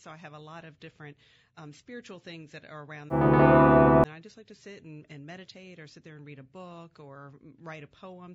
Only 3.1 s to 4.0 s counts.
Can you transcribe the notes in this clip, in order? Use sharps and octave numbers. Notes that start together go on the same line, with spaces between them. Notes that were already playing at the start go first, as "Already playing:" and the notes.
Already playing: D2 C3 E3 C4
D2 B3
B3
C3 E3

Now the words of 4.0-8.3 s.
And I just like to sit and, and meditate, or sit there and read a book, or write a poem.